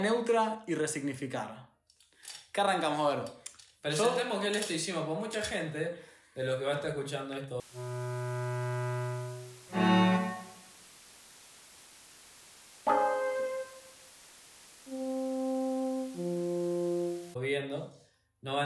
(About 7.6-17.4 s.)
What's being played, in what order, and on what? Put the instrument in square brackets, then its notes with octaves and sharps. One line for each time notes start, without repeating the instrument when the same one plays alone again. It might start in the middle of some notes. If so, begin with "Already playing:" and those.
[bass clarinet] B2
[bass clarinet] A2 [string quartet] F#3 A3 F#4
[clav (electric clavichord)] C#4 D4 G#4 [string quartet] C5
[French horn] C4
F3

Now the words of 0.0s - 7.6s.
neutra y resignificar. ¿Qué arrancamos a ver? Presentemos que el estoicismo, pues mucha gente de lo que va a estar escuchando esto